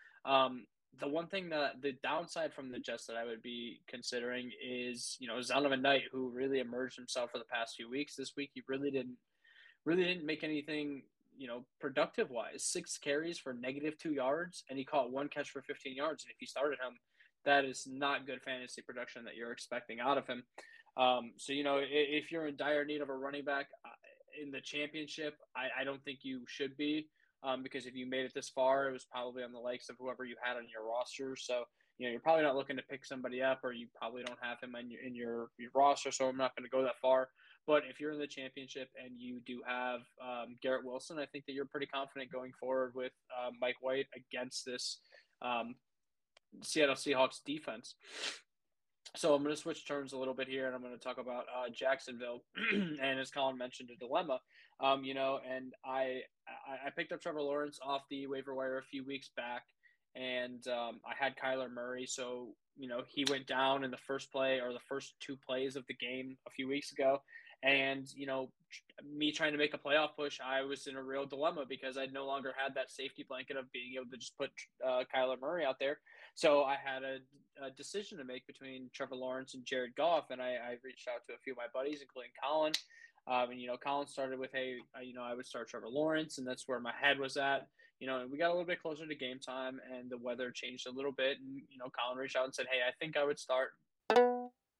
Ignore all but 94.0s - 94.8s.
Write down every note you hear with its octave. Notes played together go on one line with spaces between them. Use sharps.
A3
B3